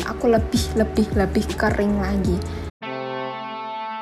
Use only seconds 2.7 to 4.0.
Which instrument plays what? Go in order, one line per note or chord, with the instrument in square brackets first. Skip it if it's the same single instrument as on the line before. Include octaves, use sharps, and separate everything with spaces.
[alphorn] C3 [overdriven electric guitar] A3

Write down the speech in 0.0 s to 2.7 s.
aku lebih lebih lebih kering lagi